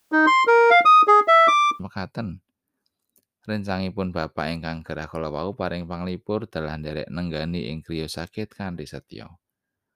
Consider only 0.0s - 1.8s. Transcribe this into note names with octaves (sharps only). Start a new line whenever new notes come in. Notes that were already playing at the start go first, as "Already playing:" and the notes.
D#4
C6
A#4
F5
D#6
G#4
E5
D6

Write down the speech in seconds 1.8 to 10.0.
mekaten. Rencangipun bapak ingkang gerah kala wau paring panglipur dalah nderek nenggani ing griya sakit kanthi setya.